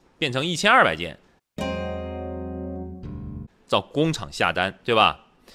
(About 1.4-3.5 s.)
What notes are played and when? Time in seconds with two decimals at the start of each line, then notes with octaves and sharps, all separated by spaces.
1.58 E2 F#3 G#3 C4 D#5
3.03 E1 D2 G2